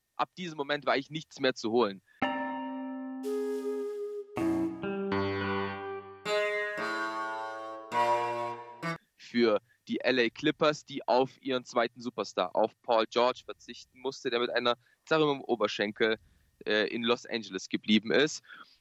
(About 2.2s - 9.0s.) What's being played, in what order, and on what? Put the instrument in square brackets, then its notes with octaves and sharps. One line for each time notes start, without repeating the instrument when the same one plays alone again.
[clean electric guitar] C4 D5 A#5
[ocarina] G#4
[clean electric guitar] F#2 B2 [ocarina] E4
[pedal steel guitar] G3
[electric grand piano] G2
[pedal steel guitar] G4 B4
G4
[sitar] G#3
A2
A#2
E3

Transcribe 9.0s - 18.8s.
für die LA Clippers, die auf ihren zweiten Superstar, auf Paul George verzichten musste, der mit einer Zerrung im Oberschenkel äh, in Los Angeles geblieben ist.